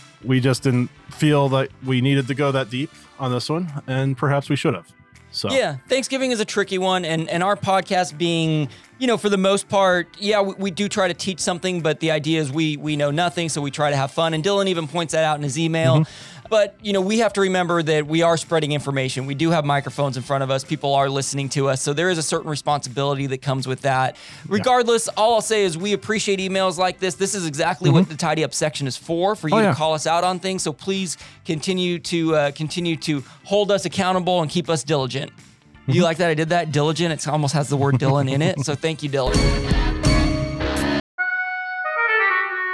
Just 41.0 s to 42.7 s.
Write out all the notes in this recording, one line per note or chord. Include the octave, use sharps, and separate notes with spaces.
F#5
D#5
A#4
A4
G4
F#4
F#4